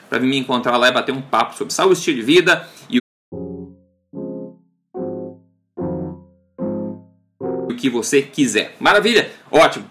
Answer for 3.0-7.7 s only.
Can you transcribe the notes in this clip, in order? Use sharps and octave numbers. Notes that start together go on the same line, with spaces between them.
F2 C3 F#3 C#4 G#4
C#3 F3 G#3 C4
G#2 F3 G#3 C4 F#4
F2 D#3 F#3 C4 F4
G#2 F3 C4
C3 F3 C4 F#4 A#4